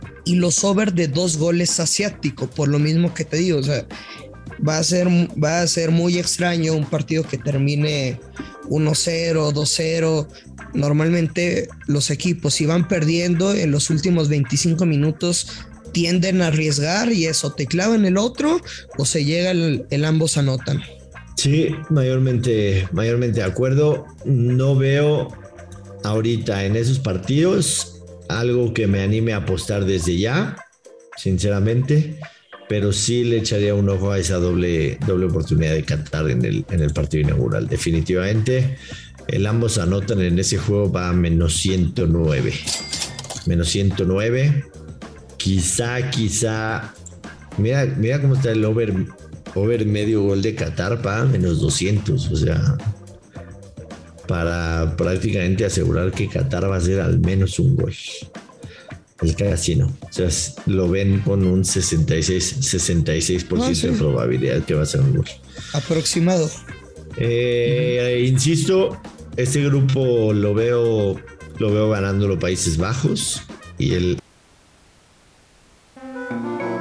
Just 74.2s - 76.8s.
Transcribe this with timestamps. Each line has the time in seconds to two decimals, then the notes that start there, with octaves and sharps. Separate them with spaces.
75.96 C4
76.15 B4
76.31 A#2
76.43 D4 F4
76.60 A#2 F#3 E4 C#5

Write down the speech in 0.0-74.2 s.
Y los over de dos goles asiático, por lo mismo que te digo. O sea, va a ser, va a ser muy extraño un partido que termine 1-0, 2-0. Normalmente los equipos si van perdiendo en los últimos 25 minutos tienden a arriesgar y eso te clavan el otro o se llega el, ambos anotan. Sí, mayormente, mayormente de acuerdo. No veo ahorita en esos partidos algo que me anime a apostar desde ya, sinceramente pero sí le echaría un ojo a esa doble, doble oportunidad de Qatar en el, en el partido inaugural. Definitivamente, el ambos anotan en ese juego va a menos 109. Menos 109. Quizá, quizá. Mira, mira cómo está el over, over medio gol de Qatar para menos 200. O sea, para prácticamente asegurar que Qatar va a ser al menos un gol el casino. O sea, lo ven con un 66, 66% ah, de probabilidad que va a ser un gol. Aproximado. Eh, insisto, este grupo lo veo, lo veo ganando los Países Bajos y el,